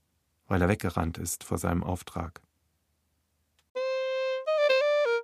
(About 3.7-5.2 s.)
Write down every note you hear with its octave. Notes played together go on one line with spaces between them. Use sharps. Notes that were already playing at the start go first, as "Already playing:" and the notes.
C5
D#5
D5
C5
D5
A#4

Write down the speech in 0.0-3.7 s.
weil er weggerannt ist vor seinem Auftrag.